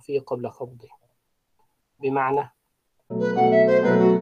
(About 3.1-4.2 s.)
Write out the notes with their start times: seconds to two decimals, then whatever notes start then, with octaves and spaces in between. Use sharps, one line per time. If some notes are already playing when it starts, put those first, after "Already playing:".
Already playing: B2 F#3 A3
3.20 B4
3.36 B2 F#3 A3 F#5
3.51 E5
3.67 C5
3.83 B2 F#3 A3 B4
3.99 F#4